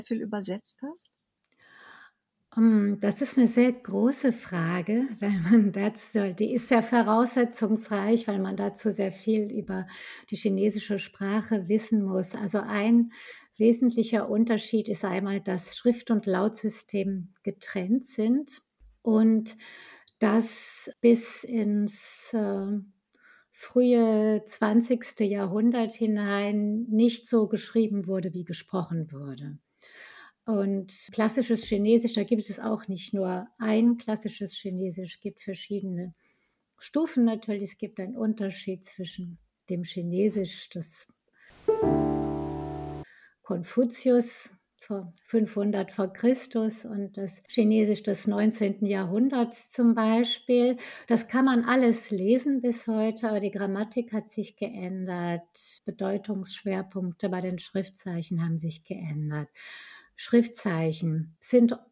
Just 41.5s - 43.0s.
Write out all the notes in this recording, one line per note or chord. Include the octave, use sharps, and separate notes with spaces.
A4
D2 D3 E4 G4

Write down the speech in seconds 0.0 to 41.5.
viel übersetzt hast? Ähm, das ist eine sehr große Frage, weil man dazu, die ist sehr voraussetzungsreich, weil man dazu sehr viel über die chinesische Sprache wissen muss. Also ein wesentlicher Unterschied ist einmal, dass Schrift- und Lautsystem getrennt sind und dass bis ins äh, frühe 20. Jahrhundert hinein nicht so geschrieben wurde, wie gesprochen wurde. Und klassisches Chinesisch, da gibt es auch nicht nur ein klassisches Chinesisch, es gibt verschiedene Stufen natürlich. Es gibt einen Unterschied zwischen dem Chinesisch des